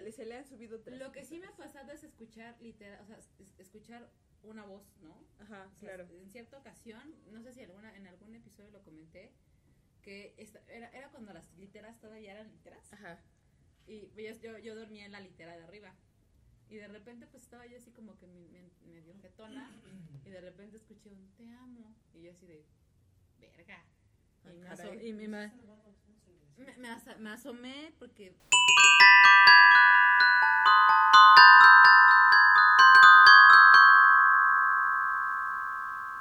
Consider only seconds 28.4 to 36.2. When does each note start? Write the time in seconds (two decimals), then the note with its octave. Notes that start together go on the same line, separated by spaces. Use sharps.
28.52 B5 E7 F#7
28.68 D#7 F7
28.77 D6 G6 E7
28.84 D#7 F7
29.00 B5 A6 B6
29.24 D6 G6
29.47 B5 G#6
29.71 D6 F#6
29.94 B5
30.19 D6 F#6
30.42 A5
30.66 C6 D#6 F#6
30.89 A5
31.13 C6 D#6 F#6
31.37 B5 G6 A6
31.61 E6 G6
31.84 B5 G6 A6
32.08 E6 G6
32.32 C6 G#6
32.56 D#6 F#6
32.79 C6 G6
32.95 G6
33.03 D#6 F#6
33.27 C#6 G#6
33.50 E6 G6
33.74 C#6 G6